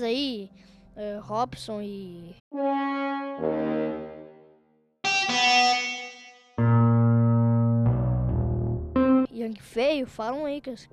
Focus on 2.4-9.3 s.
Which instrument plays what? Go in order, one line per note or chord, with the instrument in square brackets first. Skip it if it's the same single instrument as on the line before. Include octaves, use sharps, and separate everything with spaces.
[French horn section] C#4
D#2
[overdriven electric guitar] G4
B3
[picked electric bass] A#2
B1
D#1
C4